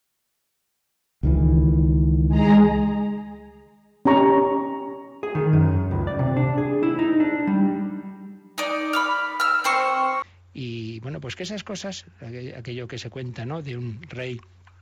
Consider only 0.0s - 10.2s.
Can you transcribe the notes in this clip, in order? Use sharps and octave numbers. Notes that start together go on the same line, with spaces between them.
C#2 D#3 E3
G#3 G#4 A#5
C#4 G4 A#5 C#6
G#4
D#3
F#2
C#2
D5
C3
D4
G#4
E4
D#4
D4
G3
D#4 D5
B5 D6 F6
E6 F6
C4 C5 C#6